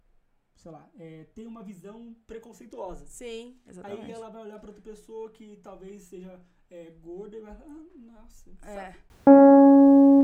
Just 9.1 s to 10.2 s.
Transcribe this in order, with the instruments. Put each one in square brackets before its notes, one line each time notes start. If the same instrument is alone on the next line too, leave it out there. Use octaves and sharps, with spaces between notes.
[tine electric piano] C#4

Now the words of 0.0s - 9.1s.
sei lá, é, tem uma visão preconceituosa. Sim, exatamente. Aí ela vai olhar pra outra pessoa que talvez seja é, gorda e vai falar, ah, nossa, É, sabe?